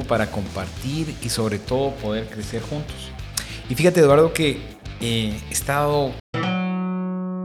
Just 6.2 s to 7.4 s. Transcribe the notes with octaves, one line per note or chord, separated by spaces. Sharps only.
E3
F#3